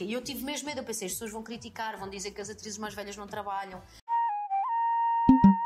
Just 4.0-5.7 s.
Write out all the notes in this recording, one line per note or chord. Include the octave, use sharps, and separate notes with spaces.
A#5
G#5
G5
C6
A#5
C4
G3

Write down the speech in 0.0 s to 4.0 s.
E eu tive mesmo medo, eu pensei, as pessoas vão criticar, vão dizer que as atrizes mais velhas não trabalham.